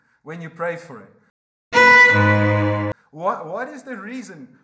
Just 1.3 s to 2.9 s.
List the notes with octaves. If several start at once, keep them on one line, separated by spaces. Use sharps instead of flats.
B4
G#2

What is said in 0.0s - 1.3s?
when you pray for it?